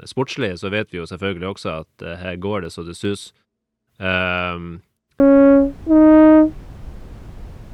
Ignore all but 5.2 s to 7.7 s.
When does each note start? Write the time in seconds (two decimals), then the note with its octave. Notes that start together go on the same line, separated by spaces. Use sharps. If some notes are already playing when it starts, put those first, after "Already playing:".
Already playing: C#4
5.89 D#4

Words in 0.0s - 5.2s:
Sportslig så vet vi jo selvfølgelig også at eh, her går det så det sus. Eh,